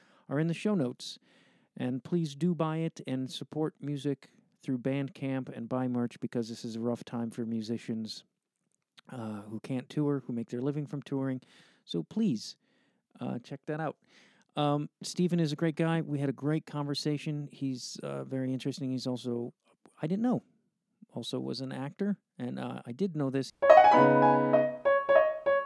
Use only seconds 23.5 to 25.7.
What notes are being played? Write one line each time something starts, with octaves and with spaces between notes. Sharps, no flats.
C#5
D#5
F#5
G#5
C#3 B3 D#4 B5
G#5
D#5
C#5
C#5
D#5
C#5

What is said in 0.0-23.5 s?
are in the show notes. And please do buy it and support music through Bandcamp and buy merch because this is a rough time for musicians uh, who can't tour, who make their living from touring. So please uh, check that out. Um, Stephen is a great guy. We had a great conversation. He's uh, very interesting. He's also, I didn't know, also was an actor. And uh, I did know this.